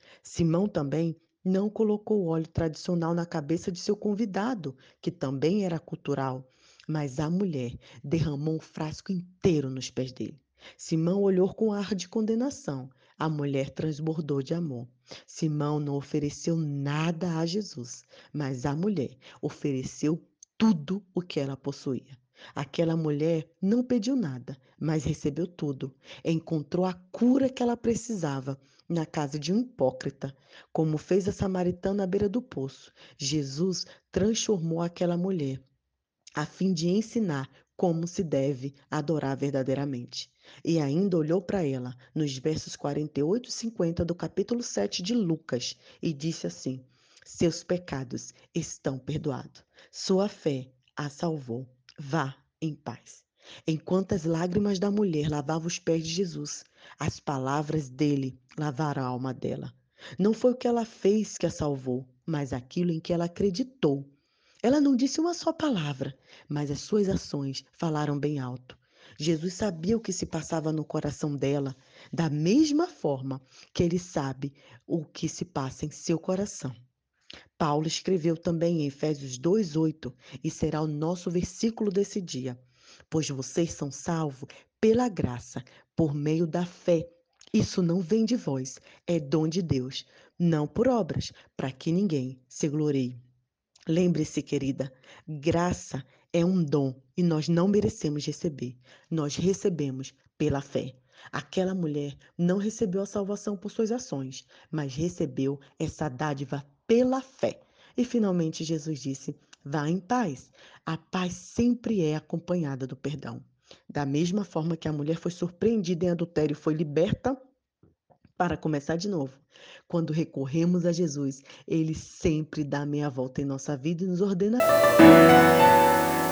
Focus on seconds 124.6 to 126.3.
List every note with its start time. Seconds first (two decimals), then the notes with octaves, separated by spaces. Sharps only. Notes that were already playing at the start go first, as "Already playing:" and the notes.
Already playing: E5
124.69 D5
124.84 D5
124.99 F#2 E3 B3 E4 E5
125.29 F#5
125.59 A5